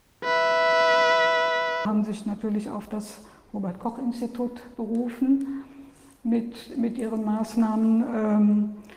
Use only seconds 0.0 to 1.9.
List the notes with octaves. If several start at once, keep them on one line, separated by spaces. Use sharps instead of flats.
B4 E5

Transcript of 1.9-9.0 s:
haben sich natürlich auf das Robert Koch Institut berufen mit, mit ihren Maßnahmen, ähm,